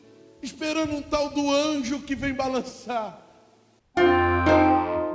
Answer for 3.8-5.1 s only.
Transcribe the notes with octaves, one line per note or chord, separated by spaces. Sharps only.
F2 C4 F4 G5
F3 D#4 C5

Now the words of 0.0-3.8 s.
esperando um tal do anjo que vem balançar?